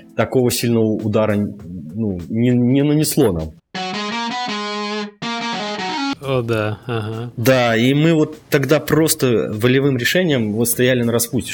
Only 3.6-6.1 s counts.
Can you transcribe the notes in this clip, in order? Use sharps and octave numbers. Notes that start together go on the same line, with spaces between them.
F#3
G#3
A#3
B3
G#3
A#3
A#3
F#3
G#3
F#3
D#4
C#4